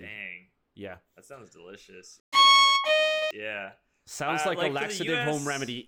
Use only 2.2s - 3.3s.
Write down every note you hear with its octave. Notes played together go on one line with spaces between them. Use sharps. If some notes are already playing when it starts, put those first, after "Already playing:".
C#6
D#5